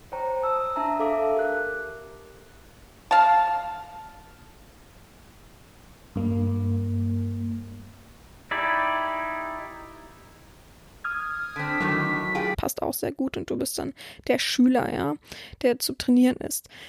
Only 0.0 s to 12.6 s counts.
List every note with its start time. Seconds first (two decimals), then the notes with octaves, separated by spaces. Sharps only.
0.12 C5 C#5 G5 A#5
0.42 A5 D#6 E6
0.76 D4 E5 A5 A#5
1.00 A4 E5 F5 D6
1.35 G4 A#4 F#6
3.11 F5 A5
6.16 G2 A#3
8.51 D#4 E4 G4 D5 G#5
11.04 D#6 F6 G#6
11.56 D3 C4 B6
11.80 F2 A2 D#3 F#3
12.35 F4 G4 G#4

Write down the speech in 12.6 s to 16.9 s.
passt auch sehr gut und du bist dann der Schüler, ja, der zu trainieren ist.